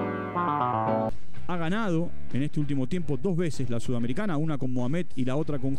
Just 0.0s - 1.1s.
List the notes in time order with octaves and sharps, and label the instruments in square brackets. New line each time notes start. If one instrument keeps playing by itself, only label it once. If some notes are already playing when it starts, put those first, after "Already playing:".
Already playing: [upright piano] G#2 G#3 B3 D4 [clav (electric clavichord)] F#3
[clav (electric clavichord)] F3
D3
B2
A2
[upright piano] B2 A3 C#4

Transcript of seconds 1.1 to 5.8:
Ha ganado en este último tiempo dos veces la Sudamericana, una con Mohamed y la otra con